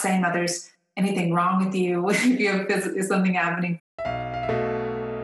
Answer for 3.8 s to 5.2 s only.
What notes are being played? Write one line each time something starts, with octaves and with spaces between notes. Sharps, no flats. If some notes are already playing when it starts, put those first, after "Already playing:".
E5
B1 F5
F5
E5
B2 A3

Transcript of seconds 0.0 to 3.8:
saying that there's anything wrong with you if you have phys- something happening